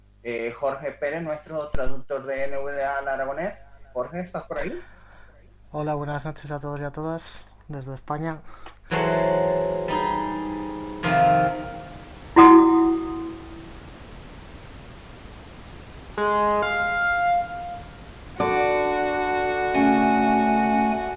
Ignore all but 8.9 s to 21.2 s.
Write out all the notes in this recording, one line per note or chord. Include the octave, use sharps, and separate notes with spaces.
E3 F#3 G#3 A4 C5 C#5
G3 D#4 G#4
F2 C3 D#3 F4
E4 F#4 F#5 D#6
G#3
F5
D3 F#4 D5
C#3 A3 G#5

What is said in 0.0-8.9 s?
eh, Jorge Pérez, nuestro traductor de NVDA al aragonés. Jorge, ¿estás por ahí? Hola, buenas noches a todos y a todas desde España.